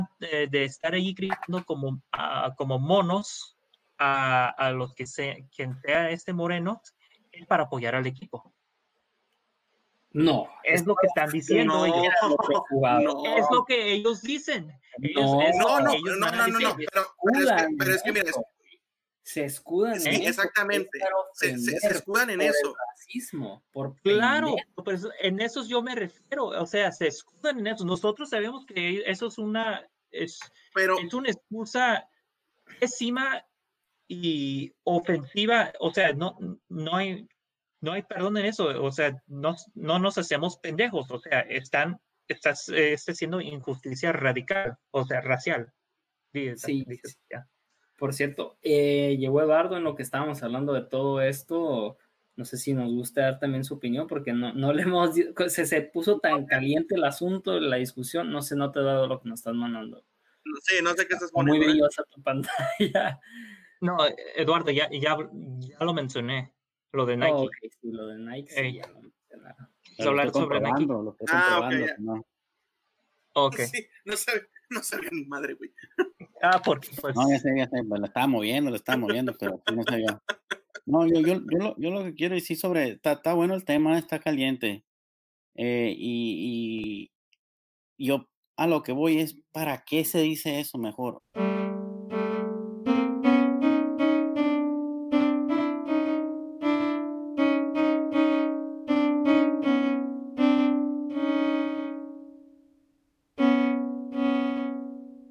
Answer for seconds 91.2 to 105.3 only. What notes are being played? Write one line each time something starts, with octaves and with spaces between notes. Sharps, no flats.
G3 A3
G3 A3
A#3 C4
B3 C#4
C#4 D#4
C#4 D#4
C4 D4
C4 D4
D4 E4
C#4 D#4
D4 E4
C#4 D#4
C#4 D#4
C#4 D#4
C4 D4
C#4 D#4
B3 C#4
C4 D4
C#4 D#4
B3 C#4
B3 C#4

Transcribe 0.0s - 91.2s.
de, estar ahí gritando como, como monos a, los que sea, quien sea este Moreno para apoyar al equipo. No. Es lo que están diciendo ellos. Es lo que ellos dicen. no, no, no, no, no, pero, es que, mira, se escudan en eso. Exactamente. Se, se, escudan en eso. Racismo, por claro, en eso yo me refiero. O sea, se escudan en eso. Nosotros sabemos que eso es una, es, pero, es una excusa encima y ofensiva, o sea, no, no hay, no hay perdón en eso, o sea, no, no nos hacemos pendejos, o sea, están estás eh, está haciendo injusticia radical, o sea, racial. Sí, Por cierto, eh, llegó Eduardo en lo que estábamos hablando de todo esto. No sé si nos gusta dar también su opinión, porque no, no le hemos. Se, se puso tan caliente el asunto, la discusión. No sé, no te he dado lo que nos estás mandando. Sí, no sé qué estás poniendo. Muy ¿eh? brillosa tu pantalla. No, Eduardo, ya, ya, ya lo mencioné. Lo de Nike. Oh, sí, lo de Nike, sí, ya lo mencionaron. Hablar sobre Nike. Lo ah, ok. No. okay. Sí, no sabía, no sabía ni madre, güey. Ah, porque pues. No, ya sé, ya sé, pues, la estaba moviendo, la estaba moviendo, pero no sabía. No, yo, yo, yo, lo, yo lo que quiero decir sobre, está, está bueno el tema, está caliente. Eh, y, y yo a lo que voy es, ¿para qué se dice eso mejor?